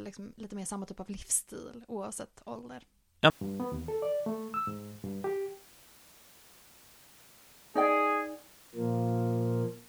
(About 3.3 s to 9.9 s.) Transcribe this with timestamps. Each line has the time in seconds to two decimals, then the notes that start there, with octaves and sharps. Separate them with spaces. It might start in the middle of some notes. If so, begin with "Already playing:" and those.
3.41 G2
3.60 B3
3.72 D#2
3.88 A4
4.02 D5
4.26 A3
4.54 E6
4.67 G#2
5.04 G2
5.24 G4
7.75 D#4 G#4 D5 G5
8.75 A#2 F3 A#3